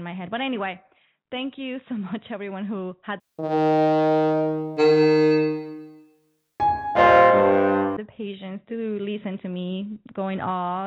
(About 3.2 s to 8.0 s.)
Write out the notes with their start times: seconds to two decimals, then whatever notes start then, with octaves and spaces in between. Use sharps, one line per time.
3.40 D#3
4.78 D#3
6.60 G#5
6.95 A#2 G3 F4 C5 D#5 F5
7.33 G2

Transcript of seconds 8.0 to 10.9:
the patience to listen to me going all